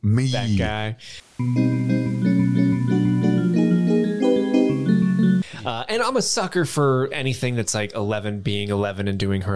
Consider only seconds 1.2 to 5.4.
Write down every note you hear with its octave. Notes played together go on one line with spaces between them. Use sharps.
B2
G3 C4 D#4
B2
G3 C4 D#4
B2
F#3 A3 C#4
B2
F#3 A3 C#4
B2
F#3 A3 D4 F#4
B2
F#3 A3 D4 F#4
F3
A#3 D#4 G#4
F3
A#3 D#4 G#4
G#3
C4 D#4 G4 B4
G#3
C4 D#4 G4 B4
C#3
F#3 A3
C#3
F#3 A3